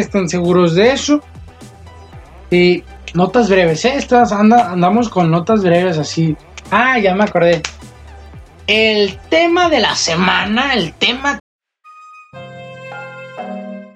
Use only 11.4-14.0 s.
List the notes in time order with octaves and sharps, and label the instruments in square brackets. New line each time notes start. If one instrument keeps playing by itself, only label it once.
[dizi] D#6
[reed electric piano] G2 F5 [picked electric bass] C3 F3 [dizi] C5
[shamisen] G#5 [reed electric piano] F6
[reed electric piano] G3 A#3 D#5 [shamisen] G#4 C#5 F#5